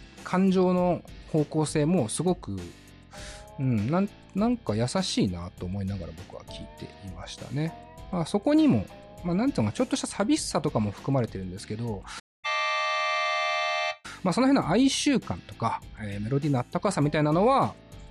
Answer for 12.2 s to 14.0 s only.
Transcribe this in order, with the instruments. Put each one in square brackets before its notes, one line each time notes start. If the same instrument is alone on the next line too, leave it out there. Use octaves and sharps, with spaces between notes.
[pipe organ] D#5 F5 G5 A5 D6